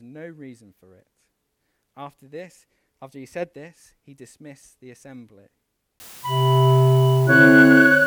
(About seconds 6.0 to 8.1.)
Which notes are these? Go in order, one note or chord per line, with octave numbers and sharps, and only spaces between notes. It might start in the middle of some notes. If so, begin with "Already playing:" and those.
C3 B5
D3 C4 E4 C#5 F#6